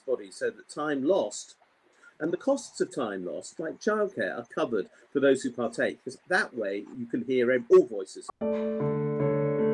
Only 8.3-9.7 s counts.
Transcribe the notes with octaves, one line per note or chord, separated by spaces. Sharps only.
A3 D5
D3
D3 C#5
A3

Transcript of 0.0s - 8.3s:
bodies so that time lost and the costs of time lost, like childcare, are covered for those who partake. Because that way you can hear all voices.